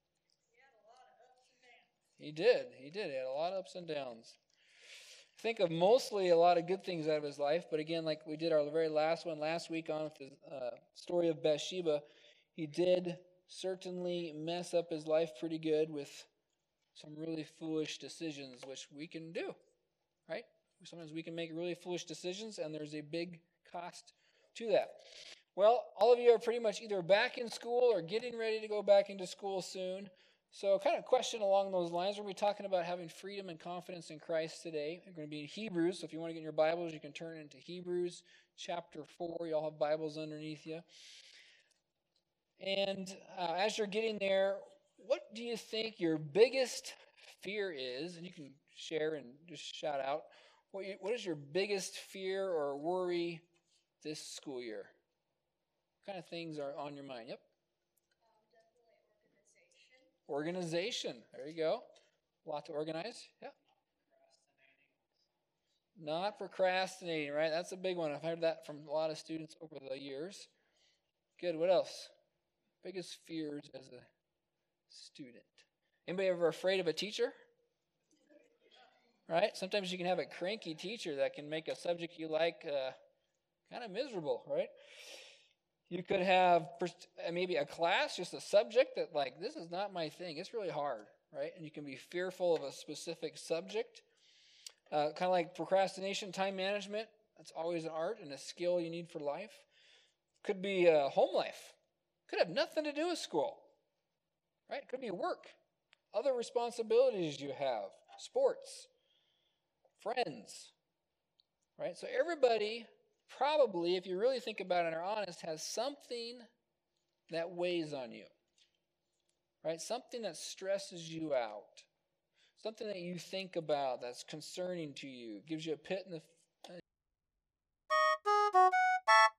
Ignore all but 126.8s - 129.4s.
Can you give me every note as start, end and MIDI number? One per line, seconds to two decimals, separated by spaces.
127.91 128.13 75
127.91 128.13 85
128.26 128.48 68
128.54 128.67 66
128.72 128.96 78
129.08 129.26 76
129.08 129.26 81
129.08 129.26 85